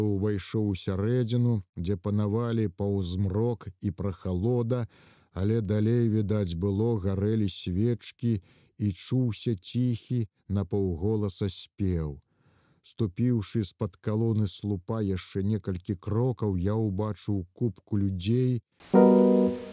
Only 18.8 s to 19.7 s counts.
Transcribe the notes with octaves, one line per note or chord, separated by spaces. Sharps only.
G3 B3 F#4 A#4 B4 D#5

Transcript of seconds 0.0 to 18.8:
ўвайшоў у сярэдзіну, дзе панавалі паўзмрок і прахалода, але далей, відаць, было гарэлі свечкі і чуўся ціхі на паўголаса спеў. Ступіўшы з-пад калоны слупа яшчэ некалькі крокаў, я ўбачыў кубку людзей,